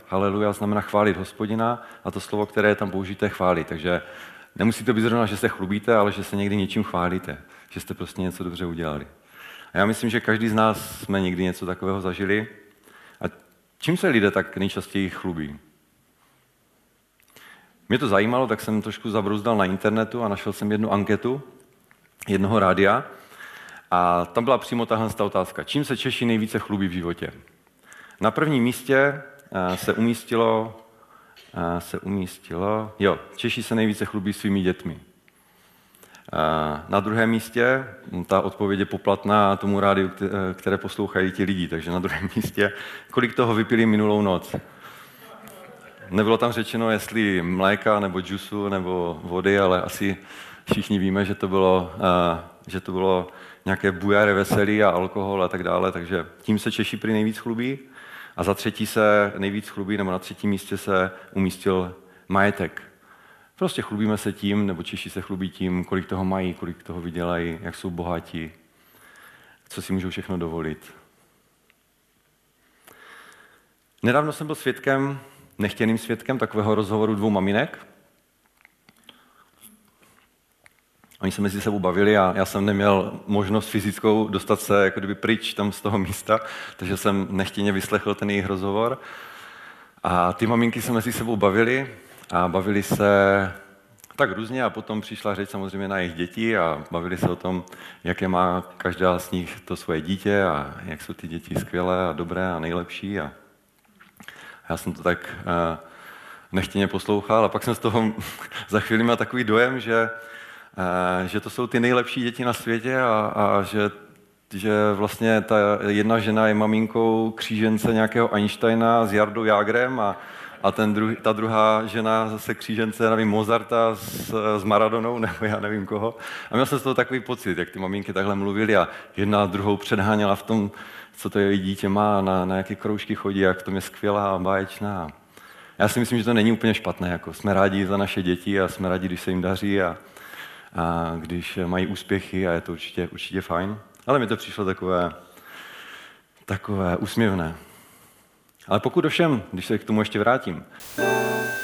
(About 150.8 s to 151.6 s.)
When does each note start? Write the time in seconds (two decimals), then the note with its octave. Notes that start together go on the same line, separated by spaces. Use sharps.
150.98 B2 A3 D4 G4 G6 E7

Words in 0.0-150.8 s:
Haleluja znamená chválit hospodina a to slovo, které je tam použité, chválit. Takže nemusí to být zrovna, že se chlubíte, ale že se někdy něčím chválíte, že jste prostě něco dobře udělali. A já myslím, že každý z nás jsme někdy něco takového zažili. A čím se lidé tak nejčastěji chlubí? Mě to zajímalo, tak jsem trošku zabrouzdal na internetu a našel jsem jednu anketu jednoho rádia. A tam byla přímo tahle ta otázka. Čím se Češi nejvíce chlubí v životě? Na prvním místě eh, se umístilo, eh, se umístilo, jo, Češi se nejvíce chlubí svými dětmi. Eh, na druhém místě, hm, ta odpověď je poplatná tomu rádiu, které poslouchají ti lidi, takže na druhém místě, kolik toho vypili minulou noc. Nebylo tam řečeno, jestli mléka, nebo džusu, nebo vody, ale asi všichni víme, že to bylo, že to bylo nějaké bujare veselí a alkohol a tak dále, takže tím se Češi prý nejvíc chlubí. A za třetí se nejvíc chlubí, nebo na třetím místě se umístil majetek. Prostě chlubíme se tím, nebo Češi se chlubí tím, kolik toho mají, kolik toho vydělají, jak jsou bohatí, co si můžou všechno dovolit. Nedávno jsem byl svědkem, nechtěným svědkem takového rozhovoru dvou maminek, Oni se mezi sebou bavili a já jsem neměl možnost fyzickou dostat se jako kdyby pryč tam z toho místa, takže jsem nechtěně vyslechl ten jejich rozhovor. A ty maminky se mezi sebou bavili a bavili se tak různě a potom přišla řeč samozřejmě na jejich děti a bavili se o tom, jaké má každá z nich to svoje dítě a jak jsou ty děti skvělé a dobré a nejlepší. A já jsem to tak uh, nechtěně poslouchal a pak jsem z toho za chvíli měl takový dojem, že Eh, že to jsou ty nejlepší děti na světě a, a že, že vlastně ta jedna žena je maminkou křížence nějakého Einsteina s Jardou Jágrem a, a ten druhý, ta druhá žena zase křížence, nevím, Mozarta s, s Maradonou, nebo já nevím koho. A měl jsem z toho takový pocit, jak ty maminky takhle mluvily a jedna druhou předháněla v tom, co to její dítě má, na, na jaké kroužky chodí, jak to je skvělá a báječná. Já si myslím, že to není úplně špatné. Jako jsme rádi za naše děti a jsme rádi, když se jim daří a, a když mají úspěchy a je to určitě, určitě fajn. Ale mi to přišlo takové, takové úsměvné. Ale pokud ovšem, když se k tomu ještě vrátím,